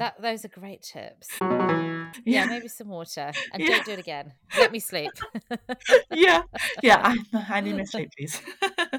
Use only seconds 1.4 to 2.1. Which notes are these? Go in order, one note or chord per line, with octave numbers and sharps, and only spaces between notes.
F#3
B2
F#3
E3